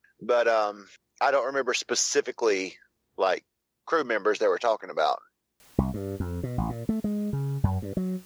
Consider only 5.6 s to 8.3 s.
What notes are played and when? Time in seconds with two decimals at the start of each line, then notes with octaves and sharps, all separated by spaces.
5.78 C2
5.94 G2
6.20 F2
6.43 B2
6.58 A1
6.70 A#2
6.89 A3
7.04 G#3
7.33 C#3
7.63 F#2
7.82 G2
7.97 F#3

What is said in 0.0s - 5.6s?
but um, I don't remember specifically like crew members they were talking about.